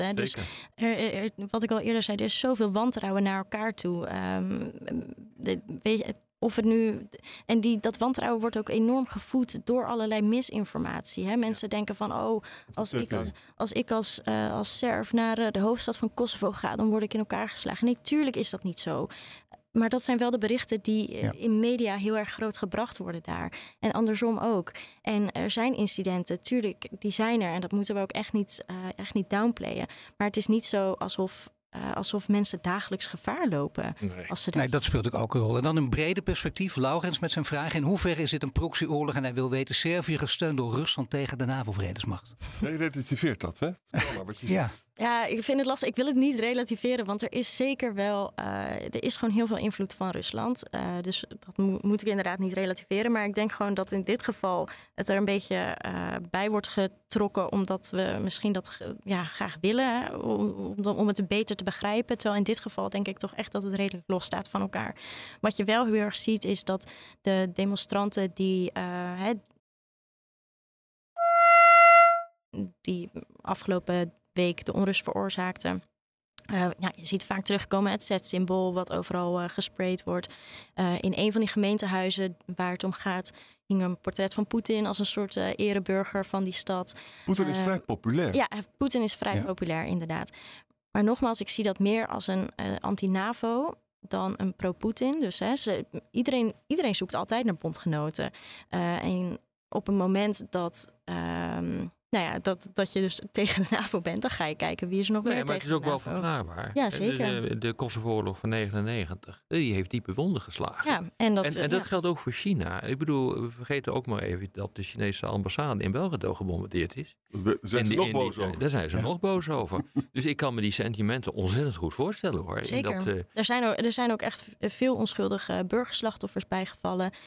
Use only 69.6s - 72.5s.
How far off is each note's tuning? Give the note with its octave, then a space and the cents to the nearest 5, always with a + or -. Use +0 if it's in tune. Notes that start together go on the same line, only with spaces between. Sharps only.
F5 -40